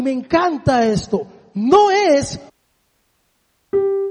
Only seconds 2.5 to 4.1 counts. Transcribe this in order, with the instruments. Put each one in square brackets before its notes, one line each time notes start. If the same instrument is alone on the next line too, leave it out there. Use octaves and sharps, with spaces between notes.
[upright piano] G4